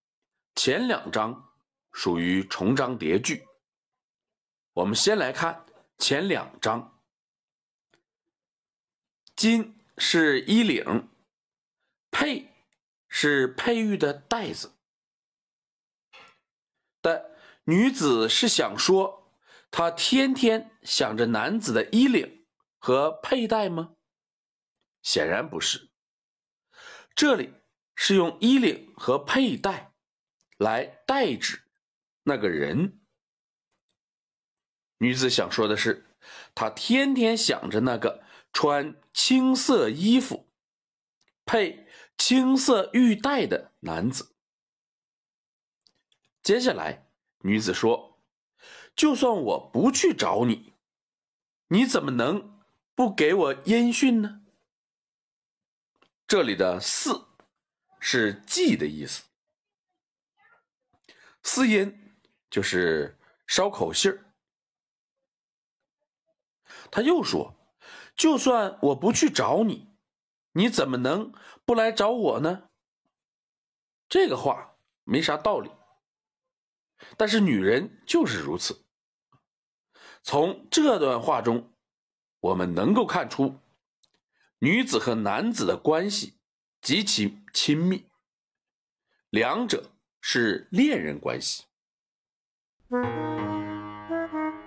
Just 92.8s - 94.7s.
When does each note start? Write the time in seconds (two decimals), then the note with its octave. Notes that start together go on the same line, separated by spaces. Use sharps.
92.91 B3
93.03 A#2
93.14 D#4
93.38 G#2
94.09 E4
94.31 D#4